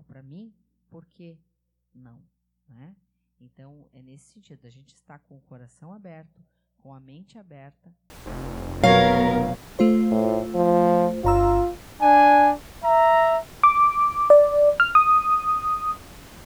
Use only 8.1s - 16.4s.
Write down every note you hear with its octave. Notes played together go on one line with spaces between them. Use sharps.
F1
B2 F#3 B3 A#4 C#5 F5
A3 F4 C5
A2
F3
G1 F4 A#5 E6
D4 G#5
E5 A#5
D6
D5
F6
D#6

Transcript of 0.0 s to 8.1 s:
para mim, por que não? Né? Então, é nesse sentido, a gente está com o coração aberto, com a mente aberta